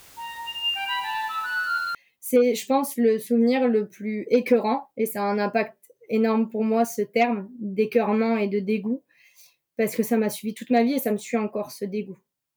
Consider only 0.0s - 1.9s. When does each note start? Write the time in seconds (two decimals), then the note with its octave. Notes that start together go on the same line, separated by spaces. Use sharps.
0.17 A#5
0.47 F7
0.75 G5
0.88 B5
1.03 A5
1.29 E6
1.44 F#6
1.66 F6